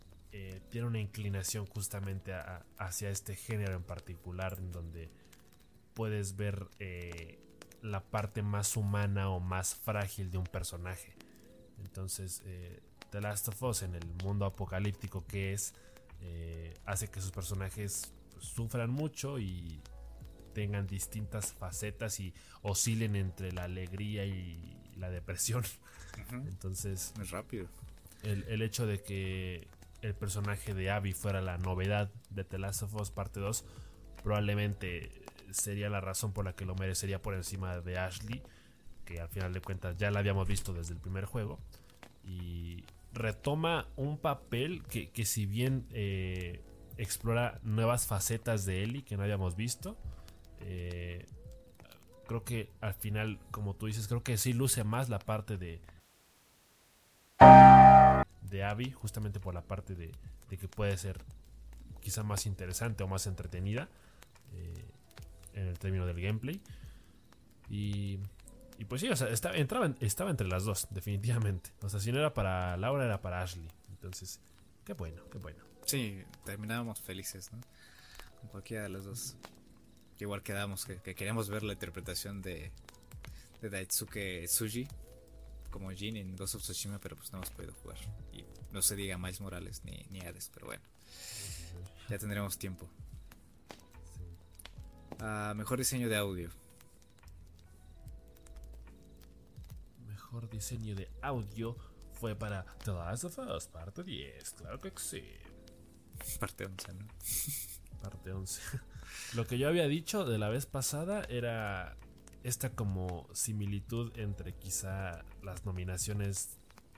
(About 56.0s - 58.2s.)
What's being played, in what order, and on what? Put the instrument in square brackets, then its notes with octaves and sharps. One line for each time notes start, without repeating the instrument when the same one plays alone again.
[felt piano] C2 D#5 A#5 [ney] G5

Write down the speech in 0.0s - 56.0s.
eh, tiene una inclinación justamente hacia este género en particular, en donde puedes ver la parte más humana o más frágil de un personaje. Entonces, The Last of Us en el mundo apocalíptico que es, hace que sus personajes sufran mucho y tengan distintas facetas y oscilen entre la alegría y la depresión. Entonces, es rápido. El, hecho de que el personaje de Abby fuera la novedad de The Last of Us parte 2 probablemente sería la razón por la que lo merecería por encima de Ashley, que al final de cuentas ya la habíamos visto desde el primer juego. Y retoma un papel que, si bien eh, explora nuevas facetas de Ellie que no habíamos visto, eh, creo que al final, como tú dices, creo que sí luce más la parte de,